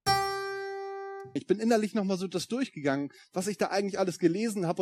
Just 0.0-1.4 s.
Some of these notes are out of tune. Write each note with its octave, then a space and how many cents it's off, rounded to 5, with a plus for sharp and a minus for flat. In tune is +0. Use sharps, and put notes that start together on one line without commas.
G4 +0